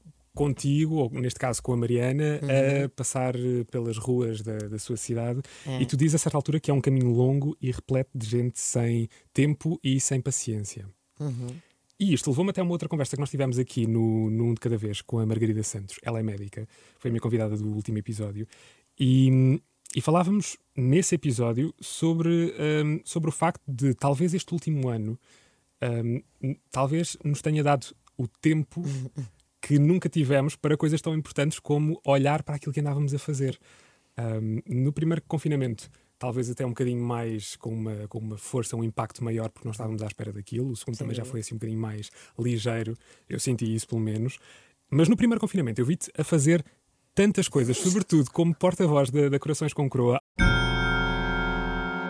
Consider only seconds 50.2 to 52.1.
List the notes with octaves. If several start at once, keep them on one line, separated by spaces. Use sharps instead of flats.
E1 F2 F#3 F4 F6 G6 C#7